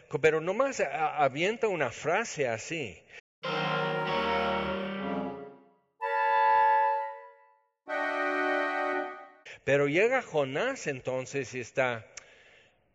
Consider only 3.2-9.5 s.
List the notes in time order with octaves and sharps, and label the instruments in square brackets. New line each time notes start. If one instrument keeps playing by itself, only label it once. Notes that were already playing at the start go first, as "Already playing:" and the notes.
[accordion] D#3 F#3 [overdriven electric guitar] A#3 C5 [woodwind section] A#4
[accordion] D#2 [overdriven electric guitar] G3 C#5
[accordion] F2 C#3
[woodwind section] A#4 C#5 A5 B5
[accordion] D4 F#4 D#5 E5 F#5 G5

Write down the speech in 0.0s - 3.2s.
pero nomás avienta una frase así,